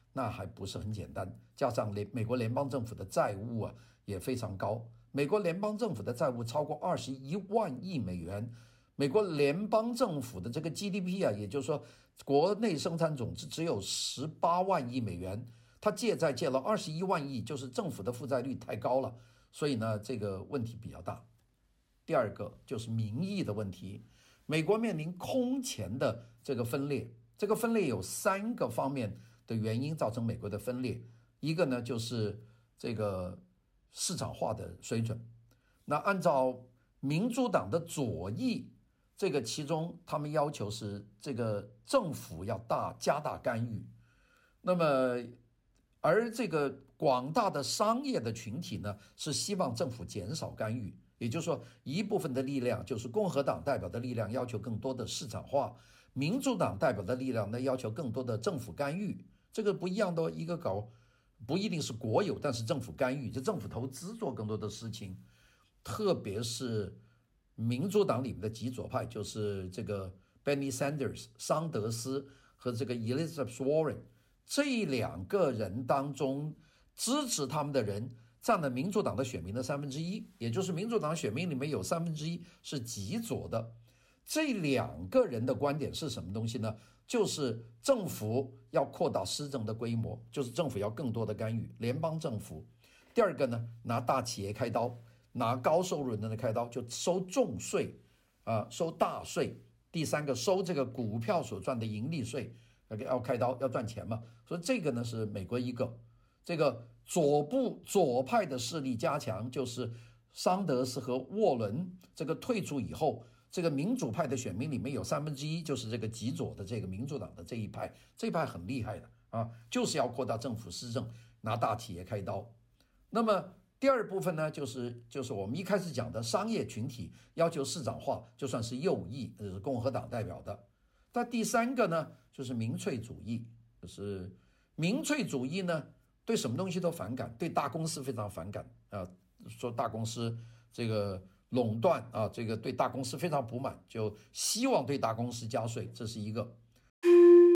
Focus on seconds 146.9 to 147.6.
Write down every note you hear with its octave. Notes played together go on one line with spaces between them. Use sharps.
F4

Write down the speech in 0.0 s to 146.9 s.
那还不是很简单。加上联美国联邦政府的债务啊也非常高，美国联邦政府的债务超过二十一万亿美元，美国联邦政府的这个 GDP 啊，也就是说 国内生产总值只有十八万亿美元。他借债借了二十一万亿，就是政府的负债率太高了，所以呢，这个问题比较大。第二个就是民意的问题，美国面临空前的这个分裂，这个分裂有三个方面的原因造成美国的分裂，一个呢就是这个市场化的水准。那按照民主党的左翼，这个其中他们要求是这个政府要大加大干预，那么。而这个广大的商业的群体呢，是希望政府减少干预，也就是说，一部分的力量就是共和党代表的力量要求更多的市场化，民主党代表的力量呢要求更多的政府干预。这个不一样的，一个搞不一定是国有，但是政府干预，就政府投资做更多的事情。特别是民主党里面的极左派，就是这个 Bernie Sanders 桑德斯和这个 Elizabeth Warren。这两个人当中，支持他们的人占了民主党的选民的三分之一，也就是民主党选民里面有三分之一是极左的。这两个人的观点是什么东西呢？就是政府要扩大施政的规模，就是政府要更多的干预，联邦政府。第二个呢，拿大企业开刀，拿高收入人的开刀，就收重税啊，收大税。第三个，收这个股票所赚的盈利税。要要开刀要赚钱嘛，所以这个呢是美国一个这个左部左派的势力加强，就是桑德斯和沃伦这个退出以后，这个民主派的选民里面有三分之一就是这个极左的这个民主党的这一派，这一派很厉害的啊，就是要扩大政府施政，拿大企业开刀。那么第二部分呢，就是就是我们一开始讲的商业群体要求市场化，就算是右翼，这是共和党代表的。那第三个呢，就是民粹主义，就是民粹主义呢，对什么东西都反感，对大公司非常反感啊，说大公司这个垄断啊，这个对大公司非常不满，就希望对大公司加税，这是一个。